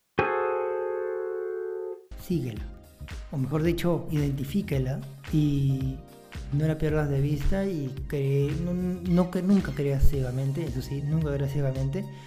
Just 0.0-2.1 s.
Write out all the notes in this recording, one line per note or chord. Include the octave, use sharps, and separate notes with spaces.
F#4 G#4 A4 C5 G#5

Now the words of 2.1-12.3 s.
Síguela. O mejor dicho, identifíquela y no la pierdas de vista y que no, que nunca creas ciegamente, eso sí, nunca creas ciegamente,